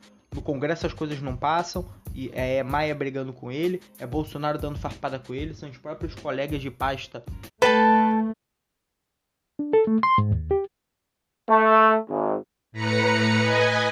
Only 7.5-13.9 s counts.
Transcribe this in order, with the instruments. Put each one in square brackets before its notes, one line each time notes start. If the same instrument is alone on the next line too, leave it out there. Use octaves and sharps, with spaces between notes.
[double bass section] A3 [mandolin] A4 G5 A5 [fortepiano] B4
[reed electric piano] D4
A4
A3
C6
G#2
D#2
G4
[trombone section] A3
G#1
[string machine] A2 B4 A#5 C#7
B4 D#5 G#5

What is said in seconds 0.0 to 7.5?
No Congresso as coisas não passam, e é Maia brigando com ele, é Bolsonaro dando farpada com ele, são os próprios colegas de pasta